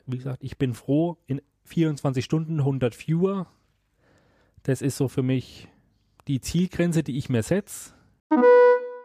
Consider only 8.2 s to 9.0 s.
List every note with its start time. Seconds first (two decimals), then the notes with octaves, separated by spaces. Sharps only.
8.31 D#4
8.37 B3
8.42 B4